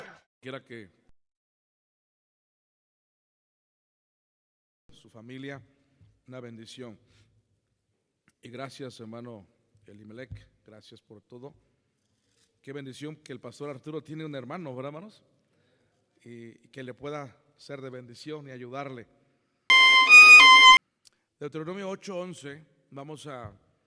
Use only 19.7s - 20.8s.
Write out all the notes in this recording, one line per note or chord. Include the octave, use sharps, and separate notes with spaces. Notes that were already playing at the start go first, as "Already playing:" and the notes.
Already playing: C6
D#6
C6